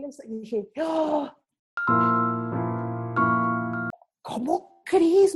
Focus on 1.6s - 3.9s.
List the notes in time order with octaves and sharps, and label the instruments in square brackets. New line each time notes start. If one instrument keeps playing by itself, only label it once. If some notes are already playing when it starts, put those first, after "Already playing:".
[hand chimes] F6
[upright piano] A#2 F3 A#3 E4 [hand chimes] C6 E6
[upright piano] A#2 F3 A#3 E4
[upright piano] A#2 F3 A#3 E4 [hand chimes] C#6 F6
[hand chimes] F6